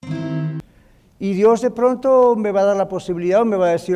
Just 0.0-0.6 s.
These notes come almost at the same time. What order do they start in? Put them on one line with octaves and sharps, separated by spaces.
C4 D#3 E4 G4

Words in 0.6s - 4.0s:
Y Dios de pronto me va a dar la posibilidad o me va a decir,